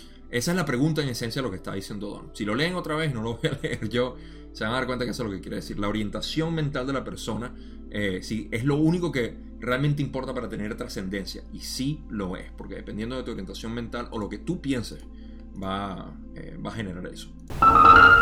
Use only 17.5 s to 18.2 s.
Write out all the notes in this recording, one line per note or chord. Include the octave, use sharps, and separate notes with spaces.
E6
D#6
E6
F6